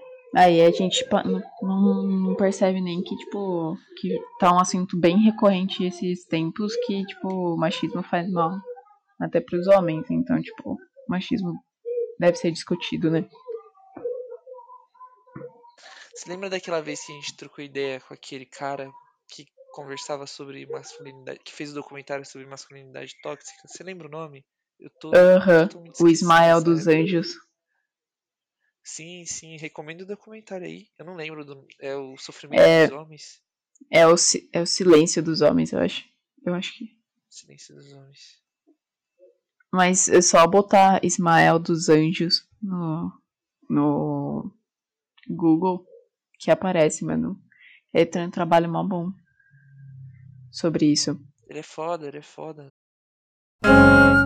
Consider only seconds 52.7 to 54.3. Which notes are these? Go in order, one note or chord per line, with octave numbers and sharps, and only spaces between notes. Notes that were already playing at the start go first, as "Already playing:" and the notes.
F#1 G#3 C4 C#4 F6